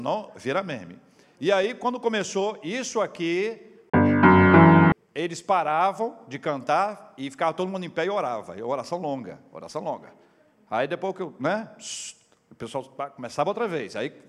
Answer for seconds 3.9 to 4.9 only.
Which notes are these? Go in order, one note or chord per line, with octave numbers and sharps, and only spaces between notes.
G1
F#2
E3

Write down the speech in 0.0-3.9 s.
Não, vira meme. E aí, quando começou isso aqui,